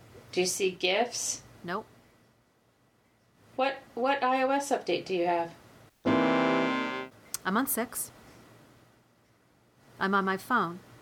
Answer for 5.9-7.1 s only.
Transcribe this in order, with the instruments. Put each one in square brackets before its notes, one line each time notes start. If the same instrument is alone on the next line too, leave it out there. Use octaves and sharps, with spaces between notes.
[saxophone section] D#2 C3 G3 [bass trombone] E3 [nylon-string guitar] A#3 D#4 G4 [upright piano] C4